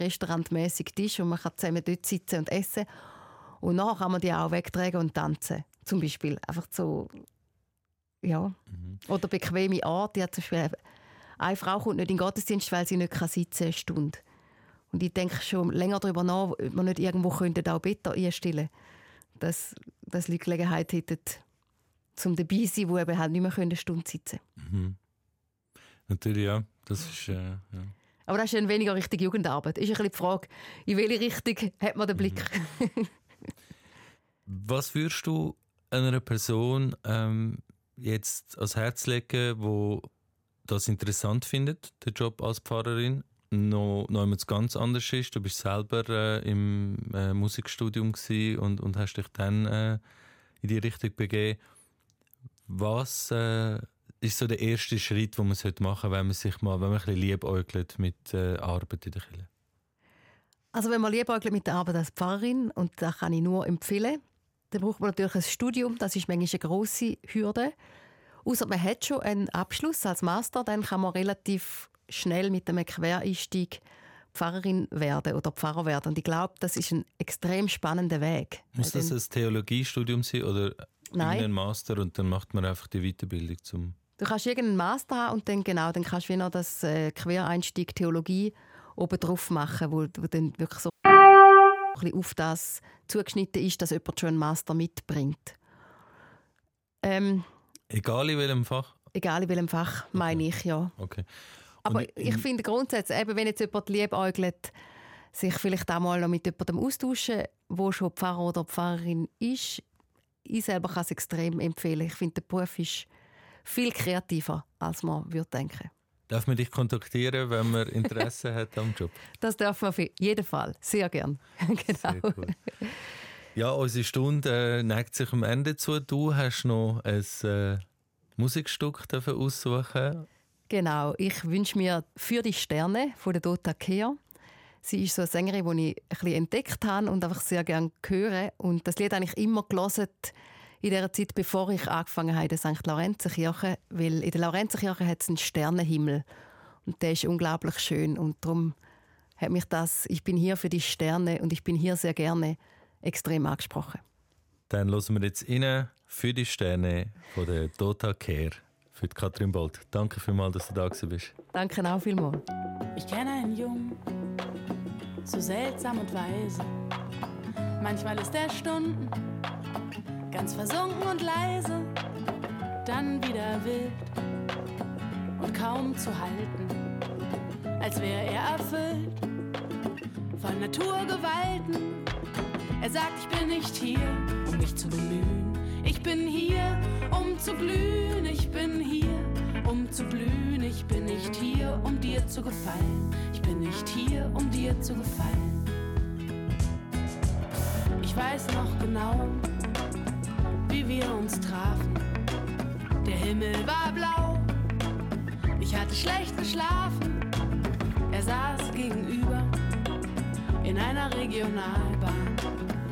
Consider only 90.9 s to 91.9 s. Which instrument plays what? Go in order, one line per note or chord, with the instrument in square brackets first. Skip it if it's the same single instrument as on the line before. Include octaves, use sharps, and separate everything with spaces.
[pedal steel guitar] G4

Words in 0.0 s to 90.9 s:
restaurantmäßig Tisch und man kann zusammen dort sitzen und essen. Und nachher kann man die auch wegtragen und tanzen. Zum Beispiel. Einfach so, ja. Mhm. Oder bequeme Art. Die hat zum Beispiel, eine Frau kommt nicht in den Gottesdienst, weil sie nicht sitzen kann, eine Stunde. Und ich denke schon länger darüber nach, ob man nicht irgendwo könnte auch Better einstellen dass, dass Leute Gelegenheit hätten, zum dabei zu sein, die eben halt nicht mehr eine Stunde sitzen können. Mhm. Natürlich, ja. Das ist, äh, ja. Aber das ist dann weniger richtig Jugendarbeit. Ist ein bisschen die Frage, in welche Richtung hat man den Blick? Mhm. Was würdest du einer Person ähm, jetzt ans Herz legen, wo das interessant findet, den Job als Pfarrerin, noch, noch etwas ganz anderes ist? Du bist selber äh, im äh, Musikstudium und, und hast dich dann äh, in die Richtung begeben. Was äh, ist so der erste Schritt, den man machen sollte, wenn man sich mal, wenn man ein bisschen liebäugelt mit äh, Arbeit in der Kirche? Also wenn man liebäugelt mit der Arbeit als Pfarrerin, und das kann ich nur empfehlen, dann braucht man natürlich ein Studium, das ist manchmal eine grosse Hürde. Außer man hat schon einen Abschluss als Master, dann kann man relativ schnell mit einem Quereinstieg Pfarrerin werden oder Pfarrer werden. Und ich glaube, das ist ein extrem spannender Weg. Muss das ein Theologiestudium sein oder Nein. ein Master und dann macht man einfach die Weiterbildung zum Du kannst irgendeinen Master haben und dann genau, dann kannst du wieder das äh, Quereinstieg Theologie oben drauf machen, wo, wo dann wirklich so